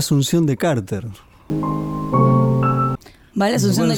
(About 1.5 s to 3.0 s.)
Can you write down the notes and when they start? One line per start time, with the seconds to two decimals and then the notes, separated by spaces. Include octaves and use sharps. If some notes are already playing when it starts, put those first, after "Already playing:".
Already playing: D#3 G#3 C4
1.63 C6
2.12 C3 F#3 A3 C#6
2.63 E6